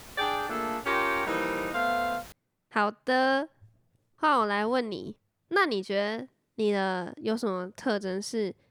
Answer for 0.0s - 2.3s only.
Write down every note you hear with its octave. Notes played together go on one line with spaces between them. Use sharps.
D4 G#4 D5 G5
A3 A#3 D4 F4 G#4 A4
C#4 F4 G4 A#4 G5 A#5
E3 F3 G3 A#3 D#4
A3 B3 C5 F5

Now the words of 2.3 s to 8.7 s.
好的，换我来问你，那你觉得你的有什么特征是